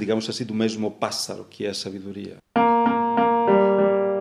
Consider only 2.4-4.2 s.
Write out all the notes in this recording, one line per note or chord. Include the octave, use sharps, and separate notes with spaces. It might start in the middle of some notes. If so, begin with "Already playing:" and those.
A#3
A#3
A#3
G3
G3